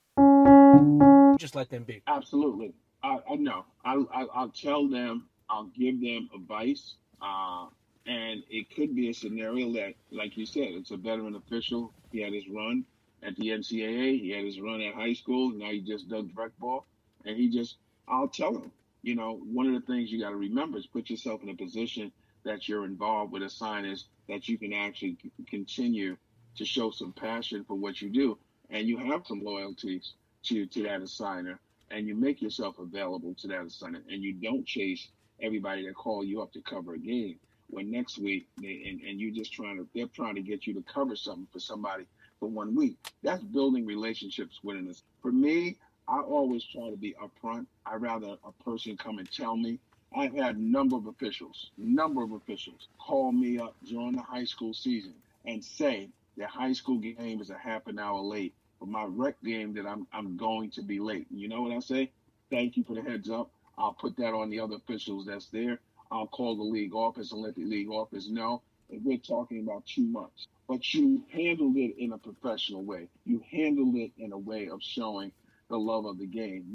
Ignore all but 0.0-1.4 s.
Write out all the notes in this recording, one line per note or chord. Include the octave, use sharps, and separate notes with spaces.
C#4
C#4
D3
C#4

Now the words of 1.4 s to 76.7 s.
just let them be. Absolutely. I, I know. I, I, I'll tell them. I'll give them advice. Uh, and it could be a scenario that, like you said, it's a veteran official. He had his run at the NCAA. He had his run at high school. Now he just does direct ball. And he just, I'll tell him, you know, one of the things you got to remember is put yourself in a position that you're involved with assigners that you can actually continue to show some passion for what you do. And you have some loyalties to, to that assigner and you make yourself available to that assigner and you don't chase everybody that call you up to cover a game when next week and, and you're just trying to they're trying to get you to cover something for somebody for one week. That's building relationships with us. For me i always try to be upfront. I rather a person come and tell me. I've had a number of officials number of officials call me up during the high school season and say their high school game is a half an hour late for my rec game that i'm, I'm going to be late. You know what i say? Thank you for the heads up. I'll put that on the other officials that's there. I'll call the league office and let the league office know And we're talking about two months. But you handled it in a professional way. You handled it in a way of showing the love of the game.